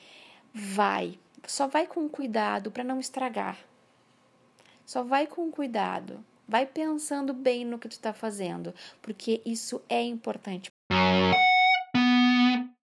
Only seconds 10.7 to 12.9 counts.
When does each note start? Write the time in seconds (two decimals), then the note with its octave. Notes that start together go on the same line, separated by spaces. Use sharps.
10.91 F#2
11.33 F#5
11.95 B3